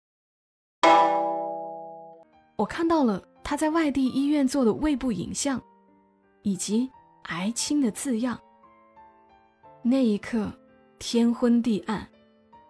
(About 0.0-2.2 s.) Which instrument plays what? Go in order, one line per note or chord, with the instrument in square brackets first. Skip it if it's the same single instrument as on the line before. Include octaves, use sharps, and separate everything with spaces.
[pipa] E3 G3